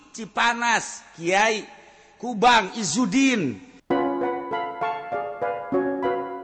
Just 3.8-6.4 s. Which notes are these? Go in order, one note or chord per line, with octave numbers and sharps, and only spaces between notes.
C#4 F4 B4 F#5 B5
B4 F#5 B5
A4 F5 B5
A4 F5 A5 C#6
G#4 D5 F5
B4 D5 F5 G#5
C#4 F#4 C#5
F#4 B4 F5 B5